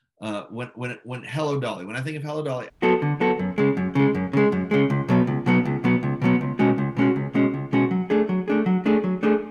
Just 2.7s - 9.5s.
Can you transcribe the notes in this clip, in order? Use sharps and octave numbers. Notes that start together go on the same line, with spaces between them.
F#3 B3 F#4 A4
D3
F#3 B3 F#4 A4
F#2
C#3 G#3
F#2
C#3 G#3
F#2
C#3 G#3
F#2
C#3 G#3
C#2
B2 F#3 B3
C#2
B2 F#3 B3
C#2
B2 F#3 B3
C#2
B2 F#3 B3
C#2
B2 G#3 C#4 F#4
C#2
B2 G#3 C#4 F#4
C#2
B2 G#3 C#4 F#4
C#2
B2 G#3 C#4 F#4
F#3
A3 D4 G#4
F#3
A3 D4 G#4
F#3
A3 D4 G#4
F#3
A3 D4 G#4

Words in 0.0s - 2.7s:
Uh, when when when Hello Dolly. When I think of Hello Dolly,